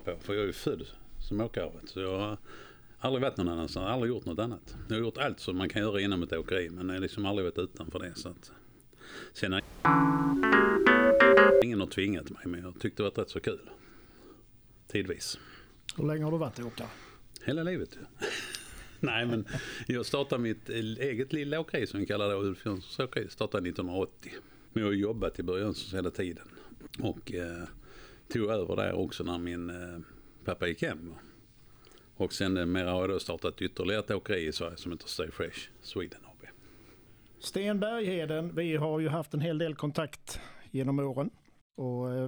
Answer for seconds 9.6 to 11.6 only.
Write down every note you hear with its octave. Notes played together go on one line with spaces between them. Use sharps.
D3 E3 C#4
C#4
C#4
F#4
A3
G#3 A#3 G4
E4
A3 B3 C#5
C#5
A#3 C4 G4
G#3 A#3 C5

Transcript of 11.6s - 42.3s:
ingen har tvingat mig, men jag tyckte det var rätt så kul. Tidvis. Hur länge har du varit åkare? Hela livet ju. Nej men jag startade mitt eget lilla åkeri som vi kallar det, Ulf Jönssons åkeri, startade 1980. Men jag har jobbat i Börje Jönssons hela tiden. Och eh, tog över där också när min eh, pappa gick hem. Och sen eh, mer har jag då startat ytterligare ett åkeri i Sverige som heter Stay Fresh Sweden AB. Sten Bergheden, vi har ju haft en hel del kontakt genom åren. Och eh,